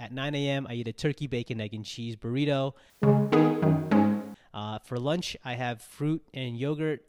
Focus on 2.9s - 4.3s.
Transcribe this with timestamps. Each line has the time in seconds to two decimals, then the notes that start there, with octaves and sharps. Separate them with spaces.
3.03 C#3 G#3
3.32 D#3 B3 G#4
3.62 F#2 D#3
3.91 G#2 G#3 C#4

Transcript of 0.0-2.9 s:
At 9 a.m., I eat a turkey, bacon, egg, and cheese burrito.